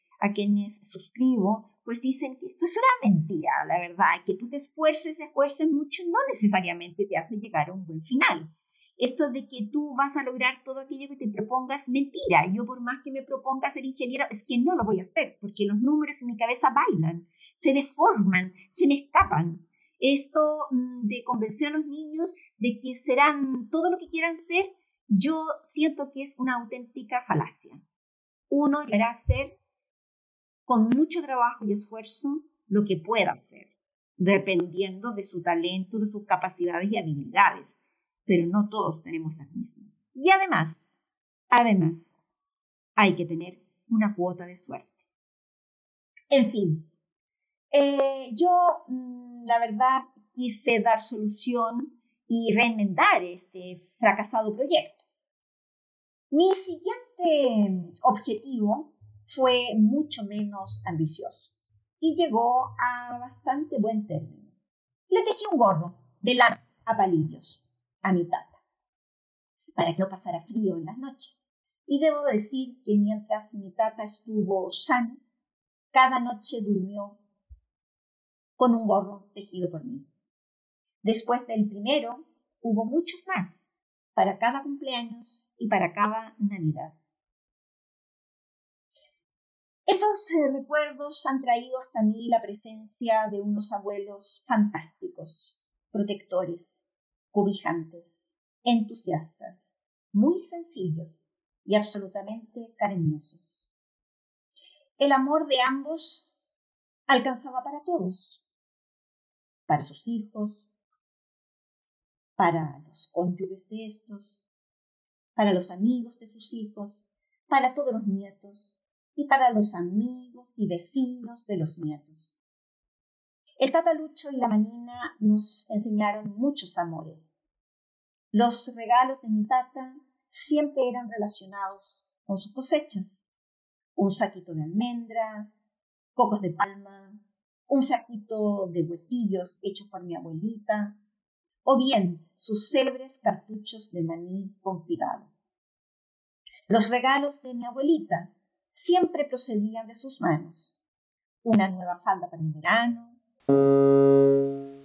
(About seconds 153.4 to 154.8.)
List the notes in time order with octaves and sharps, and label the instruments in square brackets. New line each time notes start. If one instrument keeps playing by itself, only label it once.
[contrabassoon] C#3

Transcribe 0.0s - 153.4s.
a quienes suscribo, pues dicen que esto es una mentira, la verdad, que tú te esfuerces, te esfuerces mucho, no necesariamente te hace llegar a un buen final. Esto de que tú vas a lograr todo aquello que te propongas, mentira. Yo por más que me proponga ser ingeniero, es que no lo voy a hacer, porque los números en mi cabeza bailan, se deforman, se me escapan. Esto mm, de convencer a los niños de que serán todo lo que quieran ser, yo siento que es una auténtica falacia. Uno a ser con mucho trabajo y esfuerzo lo que pueda hacer, dependiendo de su talento, de sus capacidades y habilidades, pero no todos tenemos las mismas. Y además, además, hay que tener una cuota de suerte. En fin, eh, yo mm, la verdad quise dar solución y reenmendar este fracasado proyecto. Mi siguiente objetivo fue mucho menos ambicioso y llegó a bastante buen término. Le tejí un gorro de la a palillos a mi tata para que no pasara frío en las noches. Y debo decir que mientras mi tata estuvo sana, cada noche durmió con un gorro tejido por mí. Después del primero, hubo muchos más, para cada cumpleaños y para cada Navidad. Estos eh, recuerdos han traído hasta mí la presencia de unos abuelos fantásticos, protectores, cobijantes, entusiastas, muy sencillos y absolutamente cariñosos. El amor de ambos alcanzaba para todos, para sus hijos, para los cónyuges de estos, para los amigos de sus hijos, para todos los nietos y para los amigos y vecinos de los nietos. El tatalucho y la manina nos enseñaron muchos amores. Los regalos de mi tata siempre eran relacionados con su cosecha. Un saquito de almendras, cocos de palma, un saquito de huesillos hecho por mi abuelita, o bien sus célebres cartuchos de maní confitado. Los regalos de mi abuelita siempre procedían de sus manos. Una nueva falda para el verano,